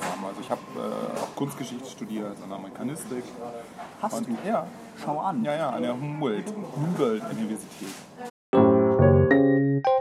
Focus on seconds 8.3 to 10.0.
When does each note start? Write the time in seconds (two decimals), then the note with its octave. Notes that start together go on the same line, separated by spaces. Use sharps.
8.53 F#2 A2 G4 C5
8.98 F#1 D#2 C#5
9.31 C#3 A#6
9.85 C5 G5